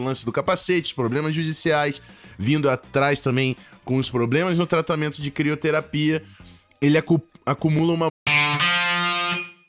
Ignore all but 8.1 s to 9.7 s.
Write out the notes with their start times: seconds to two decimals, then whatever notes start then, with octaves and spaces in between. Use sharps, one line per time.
8.27 D3
8.60 F3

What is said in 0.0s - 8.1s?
lance do capacete, problemas judiciais, vindo atrás também com os problemas no tratamento de crioterapia. Ele acumula uma